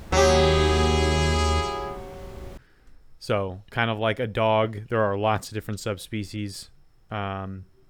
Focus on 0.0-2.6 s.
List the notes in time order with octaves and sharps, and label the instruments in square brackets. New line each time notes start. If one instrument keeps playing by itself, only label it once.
[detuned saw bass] D#2 [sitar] F#3 G4 [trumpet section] E4 G#4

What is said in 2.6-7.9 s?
So, kind of like a dog, there are lots of different subspecies, um,